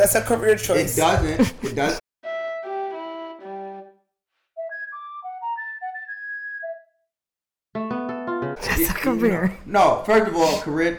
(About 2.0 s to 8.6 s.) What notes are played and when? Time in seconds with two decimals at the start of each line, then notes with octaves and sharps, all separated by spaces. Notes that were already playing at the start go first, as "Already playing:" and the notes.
2.24 E5
2.64 G4
2.94 E4
3.42 G3
4.57 E5
4.70 G#6
4.92 D6
5.23 F#5
5.41 A#5
5.57 A6
5.81 F#5
5.94 A6
6.07 G#6
6.62 E5
7.75 A3
7.91 B3
8.09 A4
8.27 F4
8.42 C#3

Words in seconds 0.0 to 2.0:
That's a career choice. It doesn't. It does.